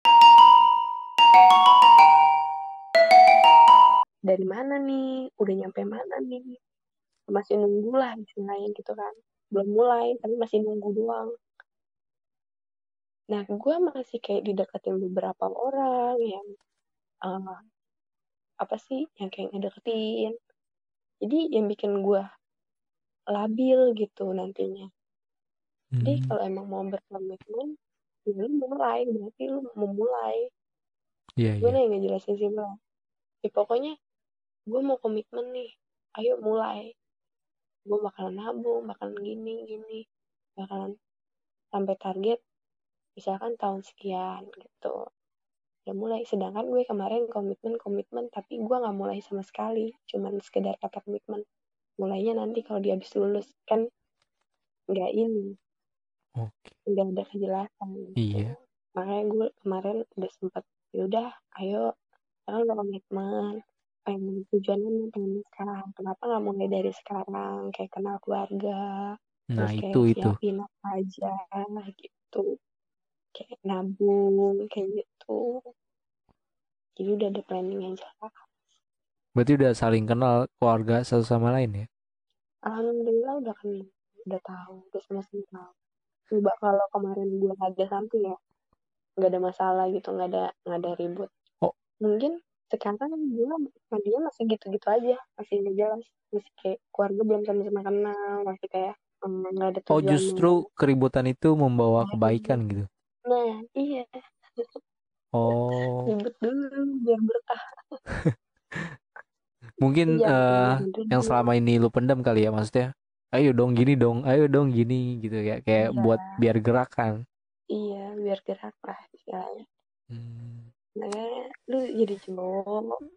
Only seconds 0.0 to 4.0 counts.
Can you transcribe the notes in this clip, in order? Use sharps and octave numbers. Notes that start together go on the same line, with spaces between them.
A#5
A#5
B5
A#5
F#5
C#6
B5
A#5
G5
E5
F#5
G5
A#5
B5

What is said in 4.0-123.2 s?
dari mana nih, udah nyampe mana nih, masih nunggu lah istilahnya gitu kan, belum mulai tapi masih nunggu doang. Nah, gue masih kayak dideketin beberapa orang yang eh, apa sih yang kayak ngedeketin. Jadi yang bikin gue labil gitu nantinya. Jadi Hmm, kalau emang mau berkomitmen, ya lu mulai, berarti lu memulai. Iya Gue iya. nih ngejelasin sih bang. Ya pokoknya gue mau komitmen nih, ayo mulai. Gue bakalan nabung, bakalan gini, gini. Bakalan sampai target, misalkan tahun sekian gitu. Ya mulai, sedangkan gue kemarin komitmen-komitmen, tapi gue gak mulai sama sekali. Cuman sekedar kata komitmen. Mulainya nanti kalau dia habis lulus, kan nggak ini, Oke. nggak ada kejelasan gitu. Iya. Makanya gue kemarin udah sempat, yaudah ayo, sekarang udah komitmen. Pengen tujuannya pengen sekarang. Kenapa nggak mulai dari sekarang? Kayak kenal keluarga, Nah terus kayak itu itu. siapin apa aja gitu. Kayak nabung, kayak gitu. Jadi udah ada planning yang jelas. Berarti udah saling kenal keluarga satu sama lain ya. Alhamdulillah udah kan udah tahu, udah semestinya tahu. Coba kalau kemarin gue ada samping ya, nggak ada masalah gitu, nggak ada nggak ada ribut. Oh. Mungkin sekarang gue sama dia masih gitu-gitu aja, masih nggak jelas, masih kayak keluarga belum sama-sama kenal, masih kayak nggak ada Oh justru keributan itu membawa kebaikan gitu. Nah iya, Oh ribut dulu biar berkah. mungkin eh, ribut yang selama ini lu pendam kali ya maksudnya. Ayo dong gini dong, ayo dong gini gitu ya kayak Iya. buat biar gerakan. Iya, biar gerak lah istilahnya. Hmm. Nah, lu jadi cowok,